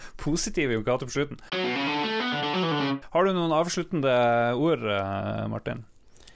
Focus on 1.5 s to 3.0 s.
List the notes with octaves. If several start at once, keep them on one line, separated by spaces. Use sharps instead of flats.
F#3
B2
C#3
D3
A3
B3
D3
D3
F#3
E3
D3
C#3